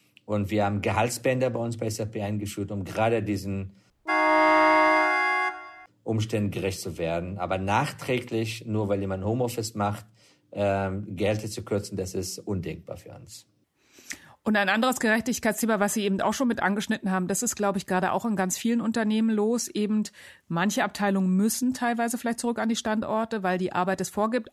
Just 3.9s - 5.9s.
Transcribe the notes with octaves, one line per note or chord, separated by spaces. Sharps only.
D#4 F#4 F5 G#5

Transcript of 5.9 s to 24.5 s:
Umständen gerecht zu werden. Aber nachträglich, nur weil jemand Homeoffice macht, ähm, Gehälter zu kürzen, das ist undenkbar für uns. Und ein anderes Gerechtigkeitsthema, was Sie eben auch schon mit angeschnitten haben, das ist, glaube ich, gerade auch in ganz vielen Unternehmen los. Eben manche Abteilungen müssen teilweise vielleicht zurück an die Standorte, weil die Arbeit es vorgibt.